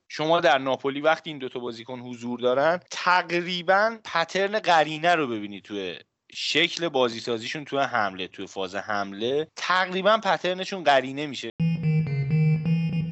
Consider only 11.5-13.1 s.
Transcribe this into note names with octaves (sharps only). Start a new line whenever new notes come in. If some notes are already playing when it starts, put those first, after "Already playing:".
E3
D#3
C#3
D#3
E3
E3